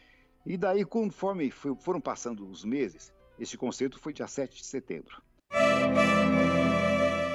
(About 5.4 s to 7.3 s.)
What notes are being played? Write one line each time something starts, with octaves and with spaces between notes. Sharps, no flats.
F2 C3 E3 G#3 C4 D5 E5
D5 E5
D5 E5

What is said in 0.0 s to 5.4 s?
E daí, conforme foi, foram passando os meses, este concerto foi dia 7 de setembro.